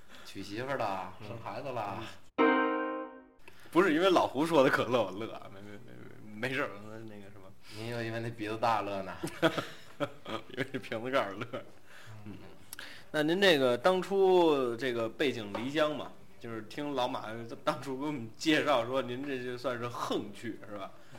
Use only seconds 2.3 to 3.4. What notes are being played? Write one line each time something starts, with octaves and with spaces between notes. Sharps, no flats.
C4 D#4 F#4 A#4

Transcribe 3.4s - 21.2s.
不是因为老胡说的可乐我乐，没没没没事儿，那那个什么，您又因为那鼻子大乐呢？因为这瓶子盖儿乐。嗯，那您这个当初这个背井离乡嘛，就是听老马当初给我们介绍说，您这就算是横去是吧？